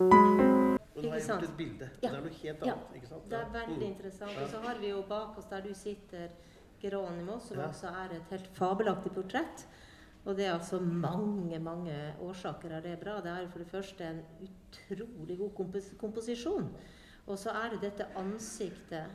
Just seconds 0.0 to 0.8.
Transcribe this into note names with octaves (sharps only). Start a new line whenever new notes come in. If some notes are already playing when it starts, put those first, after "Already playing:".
Already playing: F#3
G#3 B5
C4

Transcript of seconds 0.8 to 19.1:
Og nå har jeg gjort et bilde. Ja. Det er noe helt Ja. annet. ikke sant? Det er veldig Mm. interessant. Og så har vi jo bak oss der du sitter, Geronimo, som Ja. også er et helt fabelaktig portrett. Og det er altså mange, mange årsaker av det bra. Det er for det første en utrolig god kompos komposisjon. Og så er det dette ansiktet.